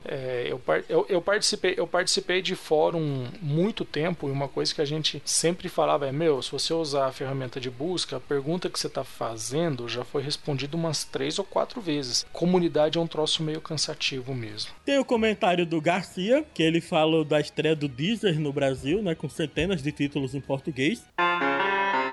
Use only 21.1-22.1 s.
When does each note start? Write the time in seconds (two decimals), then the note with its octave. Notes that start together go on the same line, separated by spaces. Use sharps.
21.18 F3
21.40 C#3
21.59 G3
21.93 C3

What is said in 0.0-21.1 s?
É, eu, eu, eu participei, eu participei de fórum muito tempo e uma coisa que a gente sempre falava é: meu, se você usar a ferramenta de busca, a pergunta que você está fazendo já foi respondida umas três ou quatro vezes. Comunidade é um troço meio cansativo mesmo. Tem o comentário do Garcia, que ele falou da estreia do Deezer no Brasil, né, com centenas de títulos em português.